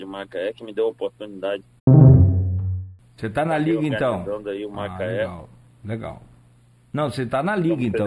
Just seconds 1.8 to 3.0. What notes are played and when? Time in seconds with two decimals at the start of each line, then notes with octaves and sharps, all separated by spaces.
1.87 C3
1.94 D#3
2.01 C3
2.08 E2
2.15 F#2